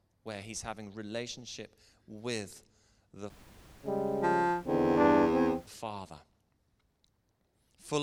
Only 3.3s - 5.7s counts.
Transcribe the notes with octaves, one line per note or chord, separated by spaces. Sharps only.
C#3 G3 G#3
F3
E2 D3 D#3 C4
G2 C3 D4
C4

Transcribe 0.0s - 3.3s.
where he's having relationship with the